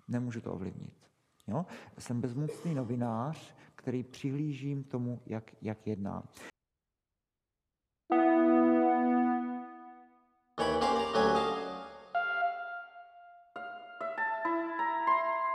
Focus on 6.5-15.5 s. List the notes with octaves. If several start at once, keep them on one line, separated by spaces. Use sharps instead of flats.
B3 E4
D#2 E3 C#5 G5 B5
A#3 C#4 G4 C5 F5 G5
D5 A#5
D2 F#3 C#4 G4 G#5
D#5 F5 A5
F5
F5
E5
A5
E4
A#5
C6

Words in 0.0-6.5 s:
Nemůžu to ovlivnit. Jo? Jsem bezmocný novinář, který přihlížím tomu, jak, jak jedná.